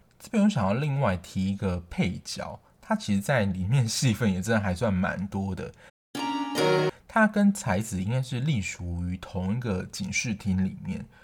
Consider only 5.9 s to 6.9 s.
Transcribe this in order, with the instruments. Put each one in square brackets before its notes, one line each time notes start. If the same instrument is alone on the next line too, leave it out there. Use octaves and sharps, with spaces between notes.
[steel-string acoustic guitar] C#4 D4 A#5
[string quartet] D#3 F#3 [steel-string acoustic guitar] A#4 D5 D#5